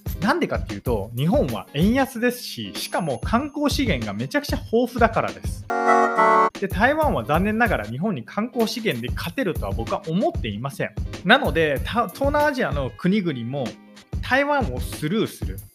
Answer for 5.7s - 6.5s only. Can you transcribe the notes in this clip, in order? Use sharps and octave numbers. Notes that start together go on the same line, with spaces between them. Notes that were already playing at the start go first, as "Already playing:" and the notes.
Already playing: A#3 C#4 F#4
E5
D#5
F#3 A3 D4 E5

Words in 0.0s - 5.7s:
なんでかっていうと、日本は円安ですし、しかも観光資源がめちゃくちゃ豊富だからです。